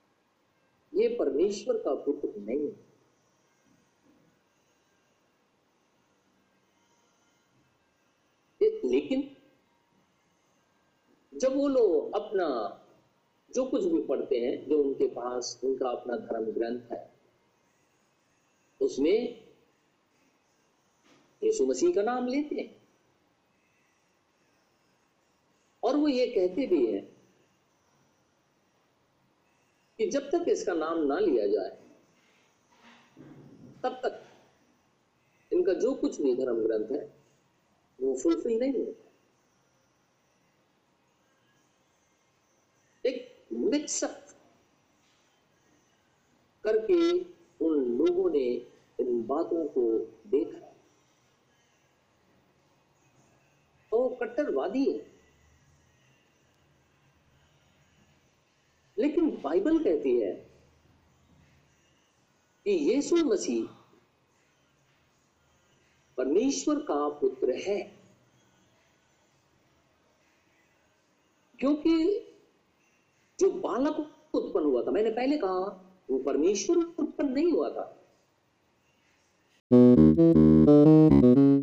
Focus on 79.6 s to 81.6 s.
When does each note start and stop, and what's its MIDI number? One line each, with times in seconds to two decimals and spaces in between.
79.72 79.93 47
79.96 80.10 39
80.17 80.31 52
80.34 80.63 39
80.67 80.83 50
80.85 81.07 51
81.10 81.22 37
81.22 81.33 47
81.35 81.56 49